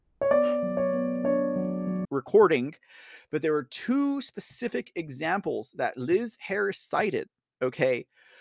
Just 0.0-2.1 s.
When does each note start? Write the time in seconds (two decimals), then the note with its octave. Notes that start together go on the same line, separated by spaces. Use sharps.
0.21 C#5
0.31 B3 D5
0.62 F#3
0.77 C#5
0.93 B3
1.24 D4 C#5
1.56 F#3
1.87 F#3